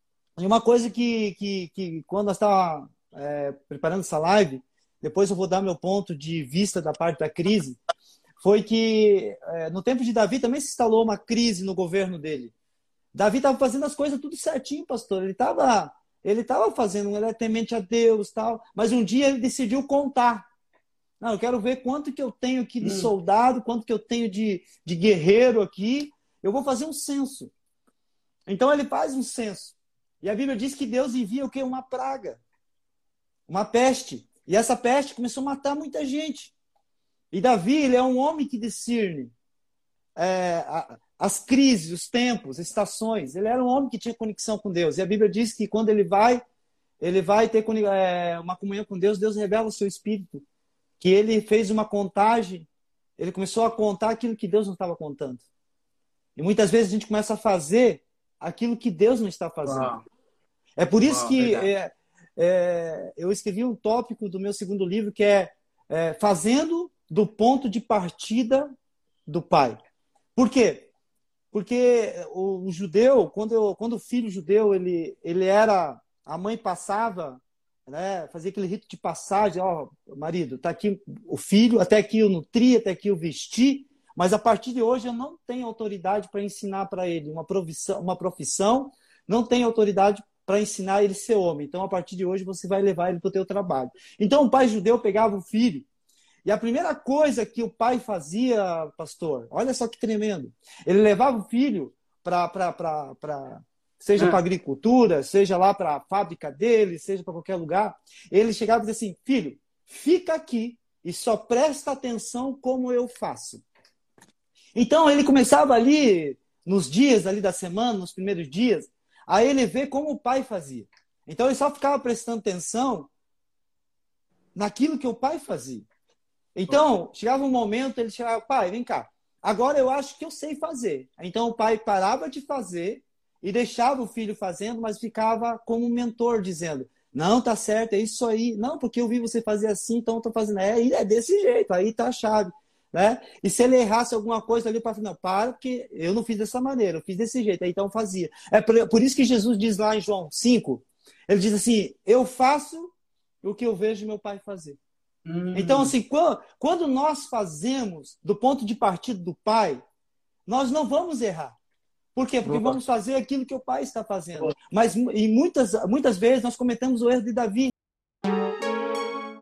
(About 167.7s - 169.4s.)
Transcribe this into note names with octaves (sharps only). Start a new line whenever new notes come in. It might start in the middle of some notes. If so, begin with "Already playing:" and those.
G3 F#4 G#4 A4 A#5
A3 C#4 A#4 C#5
C#6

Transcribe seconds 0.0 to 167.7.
E uma coisa que, que, que quando nós estávamos é, preparando essa live, depois eu vou dar meu ponto de vista da parte da crise, foi que é, no tempo de Davi também se instalou uma crise no governo dele. Davi estava fazendo as coisas tudo certinho, pastor. Ele estava ele tava fazendo, ele é temente a Deus tal, mas um dia ele decidiu contar. Não, eu quero ver quanto que eu tenho aqui de hum. soldado, quanto que eu tenho de, de guerreiro aqui. Eu vou fazer um censo. Então ele faz um censo. E a Bíblia diz que Deus envia o quê? Uma praga. Uma peste. E essa peste começou a matar muita gente. E Davi, ele é um homem que discerne é, as crises, os tempos, estações. Ele era um homem que tinha conexão com Deus. E a Bíblia diz que quando ele vai, ele vai ter é, uma comunhão com Deus, Deus revela o seu espírito. Que ele fez uma contagem, ele começou a contar aquilo que Deus não estava contando. E muitas vezes a gente começa a fazer aquilo que Deus não está fazendo. Uau. É por isso Uau, que é, é, eu escrevi um tópico do meu segundo livro que é, é, Fazendo do ponto de partida do pai. Por quê? Porque o, o judeu, quando, eu, quando o filho judeu ele, ele era. A mãe passava, né, fazia aquele rito de passagem: ó, marido, tá aqui o filho, até aqui eu nutri, até aqui eu vesti, mas a partir de hoje eu não tenho autoridade para ensinar para ele uma profissão, uma profissão, não tenho autoridade para ensinar ele a ser homem. Então, a partir de hoje, você vai levar ele para o teu trabalho. Então, o pai judeu pegava o filho, e a primeira coisa que o pai fazia, pastor, olha só que tremendo, ele levava o filho para seja é. para agricultura, seja lá para a fábrica dele, seja para qualquer lugar, ele chegava e dizia assim, filho, fica aqui e só presta atenção como eu faço. Então ele começava ali nos dias ali da semana, nos primeiros dias, a ele ver como o pai fazia. Então ele só ficava prestando atenção naquilo que o pai fazia. Então, chegava um momento, ele chegava, pai, vem cá, agora eu acho que eu sei fazer. Então o pai parava de fazer e deixava o filho fazendo, mas ficava como mentor, dizendo: Não, tá certo, é isso aí. Não, porque eu vi você fazer assim, então eu tô fazendo. É, é desse jeito, aí tá a chave. Né? E se ele errasse alguma coisa ali para não, para, porque eu não fiz dessa maneira, eu fiz desse jeito, aí então fazia. É por, isso que Jesus diz lá em João 5, ele diz assim: Eu faço o que eu vejo meu pai fazer. Hum. Então, assim, quando, nós fazemos do ponto de partida do pai, nós não vamos errar. Por quê? Porque vamos fazer aquilo que o pai está fazendo. Mas e muitas, muitas vezes nós cometemos o erro de Davi.